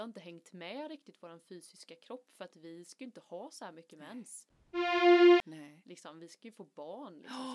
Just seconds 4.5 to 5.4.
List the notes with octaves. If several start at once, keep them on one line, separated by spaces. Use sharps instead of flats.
F4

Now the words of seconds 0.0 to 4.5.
har inte hängt med riktigt våran fysiska kropp för att vi ska inte ha så här mycket mens.